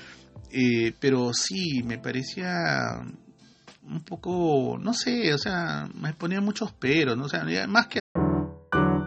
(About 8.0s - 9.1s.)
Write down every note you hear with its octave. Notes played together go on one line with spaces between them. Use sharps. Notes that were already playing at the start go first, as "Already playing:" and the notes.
E2 D3 F#3
E2 D3 F#3 D6 F#6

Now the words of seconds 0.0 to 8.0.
eh, pero sí, me parecía un poco, no sé, o sea, me ponía muchos peros, ¿no? O más que